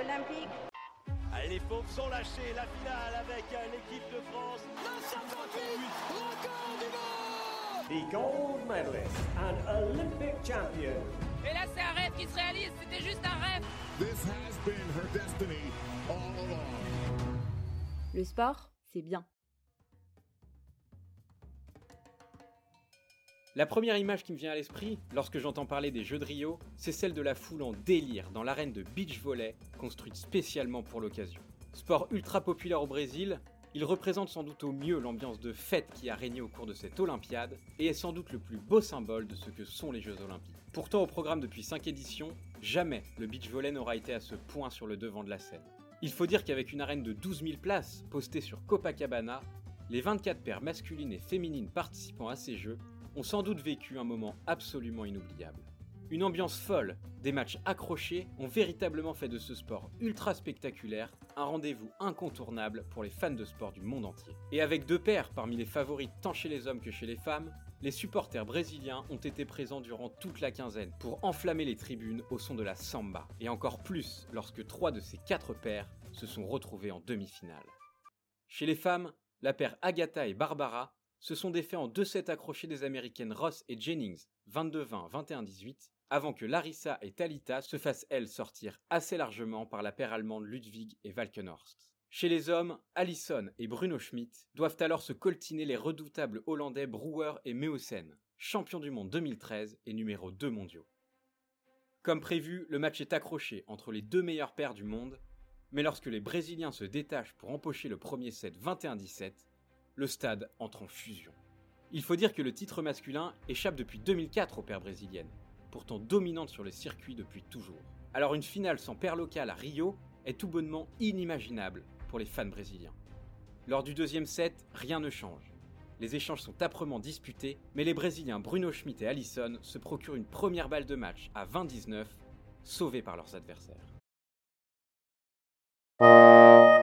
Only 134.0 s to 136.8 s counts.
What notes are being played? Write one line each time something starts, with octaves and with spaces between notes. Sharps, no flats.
A#2 D#5